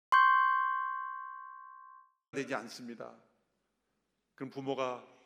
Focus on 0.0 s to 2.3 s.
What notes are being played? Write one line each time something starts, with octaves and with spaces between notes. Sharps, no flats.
C6 C#6 G6